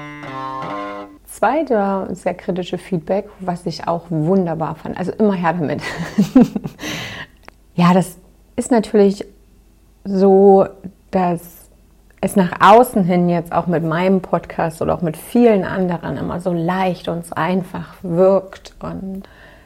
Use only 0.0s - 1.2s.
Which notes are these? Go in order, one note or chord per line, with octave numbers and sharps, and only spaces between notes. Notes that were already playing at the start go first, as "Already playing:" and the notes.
Already playing: D3
A2
C3
E2
G2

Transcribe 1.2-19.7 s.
zweite sehr kritische Feedback, was ich auch wunderbar fand. Also immer her damit. ja, das ist natürlich so, dass es nach außen hin jetzt auch mit meinem Podcast oder auch mit vielen anderen immer so leicht und so einfach wirkt und